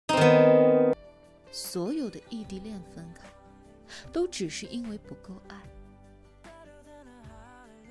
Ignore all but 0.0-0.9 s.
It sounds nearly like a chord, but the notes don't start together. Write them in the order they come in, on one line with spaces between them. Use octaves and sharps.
D#4 C4 D#3 B3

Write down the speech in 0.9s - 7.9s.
所有的异地恋分开，都只是因为不够爱。